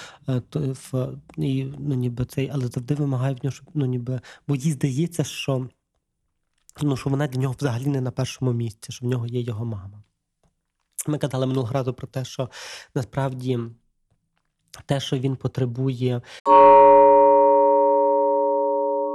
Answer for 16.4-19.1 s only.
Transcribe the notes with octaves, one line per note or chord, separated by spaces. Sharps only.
D4 G#4 C#5 A#5 C#6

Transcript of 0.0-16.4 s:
е, і, ну, ніби цей, але завжди вимагає в нього, щоб ну, ніби, бо їй здається, що ну, що вона для нього взагалі не на першому місці, що в нього є його мама. Ми казали минулого разу про те, що насправді. Те, що він потребує,